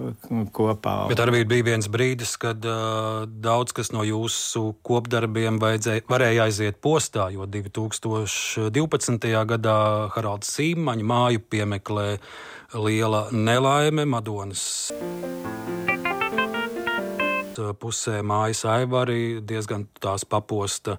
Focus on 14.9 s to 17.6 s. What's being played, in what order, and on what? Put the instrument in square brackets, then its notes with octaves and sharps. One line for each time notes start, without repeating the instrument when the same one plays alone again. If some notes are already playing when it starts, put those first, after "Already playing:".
Already playing: [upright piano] A#3 D4
F3
C4
A2
F3
[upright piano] C4 [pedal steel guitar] G4
[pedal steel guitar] F4
[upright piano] G4
[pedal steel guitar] A4
[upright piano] A3
[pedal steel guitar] C5
[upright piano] A#3 [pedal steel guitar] A#4
[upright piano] F4
[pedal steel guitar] A#4
[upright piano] G3
[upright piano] D4 [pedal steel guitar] C5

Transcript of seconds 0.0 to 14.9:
kopā. Bet arī bija viens brīdis, kad uh, daudz kas no jūsu kopdarbiem varēja aiziet postā, jo 2012. gadā Haralds Sīmaņa māju piemeklē liela nelaime Madonas